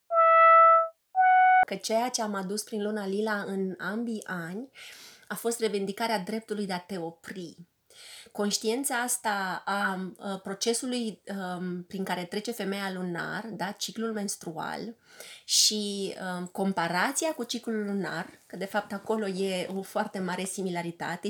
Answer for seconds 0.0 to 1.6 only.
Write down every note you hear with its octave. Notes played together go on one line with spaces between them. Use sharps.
E5
F#5